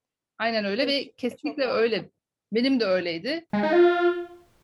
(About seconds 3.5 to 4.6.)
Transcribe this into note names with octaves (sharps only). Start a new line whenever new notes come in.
G#3
D#4
F4